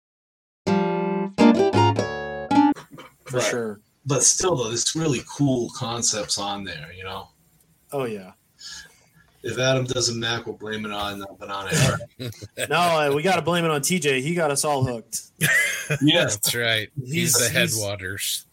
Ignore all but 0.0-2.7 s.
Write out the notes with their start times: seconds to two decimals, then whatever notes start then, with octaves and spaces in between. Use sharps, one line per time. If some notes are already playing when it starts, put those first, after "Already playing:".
0.67 F3 G3
1.38 G#3 A#3 D4 F4
1.54 E4 F4 G4
1.73 G#2 C#4 F4 A#5
1.96 D2 C#5
2.51 C#4 D4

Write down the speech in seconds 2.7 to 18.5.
For Right. sure. but still though there's really cool concepts on there you know Oh yeah. If adam doesn't mac we'll blame it on uh, banana Eric. No, uh, we got to blame it on TJ. He got us all hooked. yes That's right. He's, He's- the headwaters.